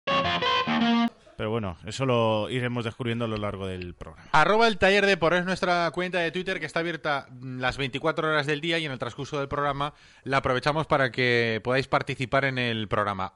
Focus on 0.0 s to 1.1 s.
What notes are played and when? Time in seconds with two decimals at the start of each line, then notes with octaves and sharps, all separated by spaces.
0.08 F2 C#5
0.25 F2 F4
0.42 B4 C6
0.67 D#2
0.81 A#3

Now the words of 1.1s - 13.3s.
Pero bueno, eso lo iremos descubriendo a lo largo del programa. Arroba el taller de por es nuestra cuenta de Twitter que está abierta las 24 horas del día y en el transcurso del programa la aprovechamos para que podáis participar en el programa.